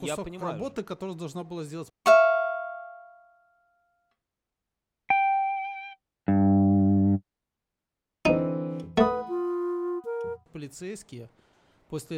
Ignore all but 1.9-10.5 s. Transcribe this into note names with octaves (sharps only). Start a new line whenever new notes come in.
E5 F5 C#6
G5
G2
D3 E3 C4 D#4
A3 B4 F#5 B5 D#6
F4
A#4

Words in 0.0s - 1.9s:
кусок понимаю работы, который должна была сделать